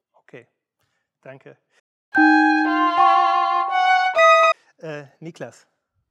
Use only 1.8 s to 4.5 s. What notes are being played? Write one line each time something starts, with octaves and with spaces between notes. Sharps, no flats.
D#4 G5 G#5 G6
F4
G5 C#6
F#5
E5 D#6 B6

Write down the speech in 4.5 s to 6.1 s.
Äh, Niklas.